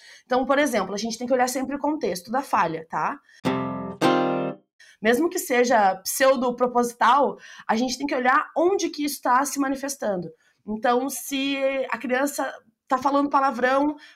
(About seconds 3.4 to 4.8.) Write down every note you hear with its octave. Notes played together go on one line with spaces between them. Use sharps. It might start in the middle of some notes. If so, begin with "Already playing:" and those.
F2 C3 G3
D#3 G3 C4 F4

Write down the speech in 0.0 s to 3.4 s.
Então, por exemplo, a gente tem que olhar sempre o contexto da falha, tá?